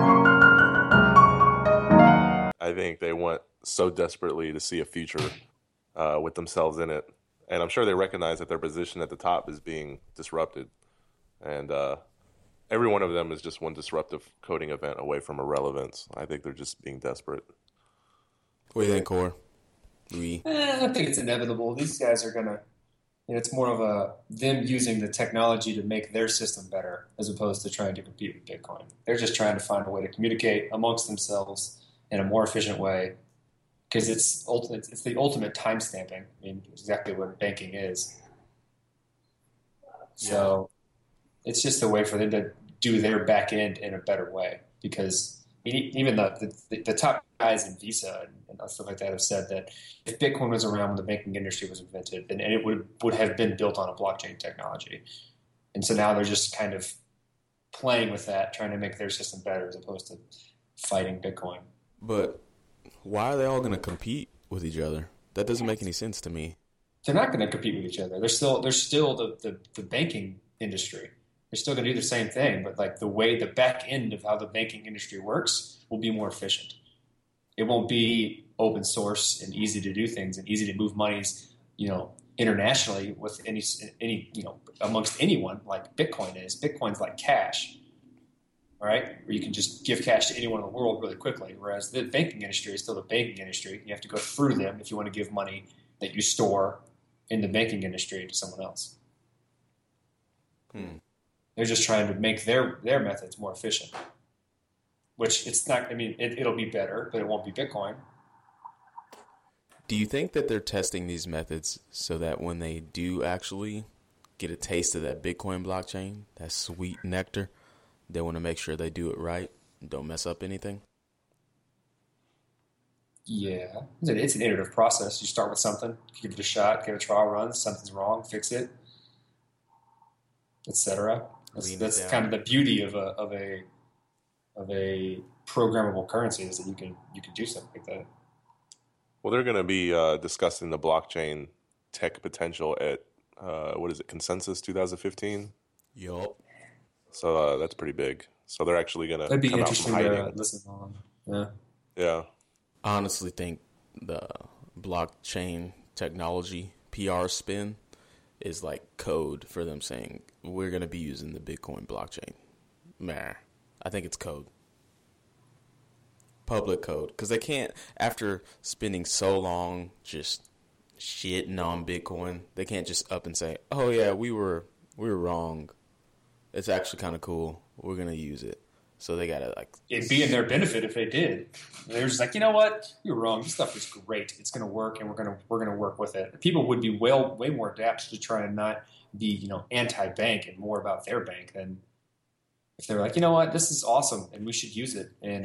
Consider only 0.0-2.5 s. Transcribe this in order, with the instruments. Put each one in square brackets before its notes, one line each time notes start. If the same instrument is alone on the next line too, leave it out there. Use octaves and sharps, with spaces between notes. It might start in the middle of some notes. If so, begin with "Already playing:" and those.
Already playing: [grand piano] C3 F#3 A#3 C#4 C6
C#6
F6
F6
F#6
F#6
C#2 C3 F#3 F6
C#6
C#6
D#5
D#2 D#3 F#3 D#5
F5
F#5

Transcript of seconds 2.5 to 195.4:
I think they want so desperately to see a future uh, with themselves in it. And I'm sure they recognize that their position at the top is being disrupted. And uh, every one of them is just one disruptive coding event away from irrelevance. I think they're just being desperate. What do you think, Core? Louis? Eh, I think it's inevitable. These guys are gonna. You know, it's more of a them using the technology to make their system better, as opposed to trying to compete with Bitcoin. They're just trying to find a way to communicate amongst themselves in a more efficient way, because it's ultimate. It's the ultimate time stamping. I mean, exactly what banking is. So, it's just a way for them to do their back end in a better way because even the, the, the top guys in Visa and, and stuff like that have said that if Bitcoin was around when the banking industry was invented, then it would would have been built on a blockchain technology. And so now they're just kind of playing with that, trying to make their system better as opposed to fighting Bitcoin. But why are they all going to compete with each other? That doesn't make any sense to me. They're not going to compete with each other. They're still they're still the, the, the banking industry. They're still going to do the same thing, but like the way the back end of how the banking industry works will be more efficient. It won't be open source and easy to do things and easy to move monies, you know, internationally with any any you know amongst anyone like Bitcoin is. Bitcoin's like cash, all right, where you can just give cash to anyone in the world really quickly. Whereas the banking industry is still the banking industry. You have to go through them if you want to give money that you store in the banking industry to someone else. Hmm. They're just trying to make their their methods more efficient. Which it's not. I mean, it, it'll be better, but it won't be Bitcoin. Do you think that they're testing these methods so that when they do actually get a taste of that Bitcoin blockchain, that sweet nectar, they want to make sure they do it right don't mess up anything? Yeah, it's an, it's an iterative process. You start with something, give it a shot, give it a trial run. Something's wrong, fix it, etc. That's, Lean it that's kind of the beauty of a of a of a programmable currency is that you can you can do something like that. Well, they're going to be uh, discussing the blockchain tech potential at, uh, what is it, Consensus 2015? Yup. So uh, that's pretty big. So they're actually going to That'd be come out interesting from to hiding. listen on. Yeah. Yeah. I honestly think the blockchain technology PR spin is like code for them saying we're going to be using the Bitcoin blockchain. Nah, I think it's code. Public code. Because they can't, after spending so long just shitting on Bitcoin, they can't just up and say, oh yeah, we were, we were wrong. It's actually kind of cool. We're going to use it. So they gotta like it'd be in their benefit if they did. They're just like, you know what, you're wrong. This stuff is great. It's going to work, and we're going to we're to work with it. People would be well way more apt to try and not be you know anti bank and more about their bank than if they're like, you know what, this is awesome and we should use it and